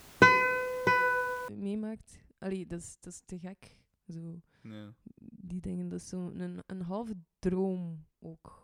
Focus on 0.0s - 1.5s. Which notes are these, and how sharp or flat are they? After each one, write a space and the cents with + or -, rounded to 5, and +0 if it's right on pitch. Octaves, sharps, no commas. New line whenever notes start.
B4 +40
B4 +15